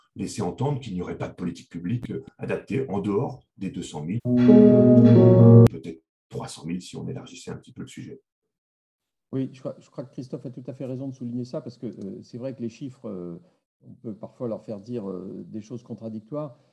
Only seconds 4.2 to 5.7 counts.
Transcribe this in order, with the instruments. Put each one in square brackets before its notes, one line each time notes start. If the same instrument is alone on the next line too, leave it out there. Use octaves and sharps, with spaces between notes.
[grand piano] B2
G#3
B2
A#2
F#3
A#2